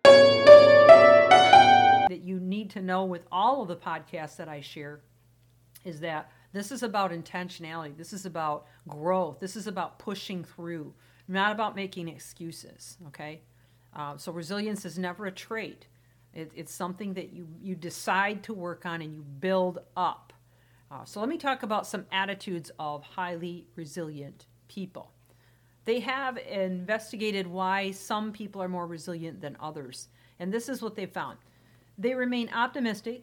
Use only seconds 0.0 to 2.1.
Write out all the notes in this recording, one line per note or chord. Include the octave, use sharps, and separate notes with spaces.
C#5
D5
E5
F#5
G5